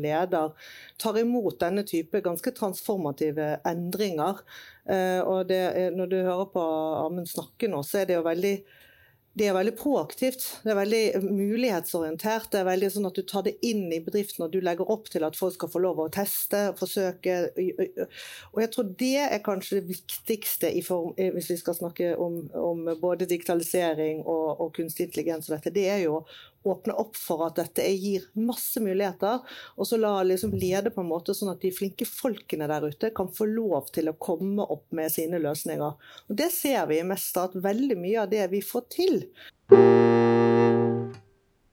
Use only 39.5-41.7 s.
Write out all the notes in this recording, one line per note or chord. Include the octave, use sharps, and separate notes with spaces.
A#2 G4